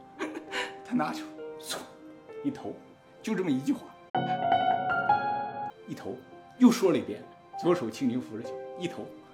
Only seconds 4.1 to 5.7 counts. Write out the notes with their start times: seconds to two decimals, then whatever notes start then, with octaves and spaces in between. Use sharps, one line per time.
4.15 C#3 F3 A#3 F#5
4.42 F5
4.52 F#5
4.61 F5
4.71 F#5
4.90 F6
5.09 G#5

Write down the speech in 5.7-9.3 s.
一投，又说了一遍，左手轻轻扶着球，一投，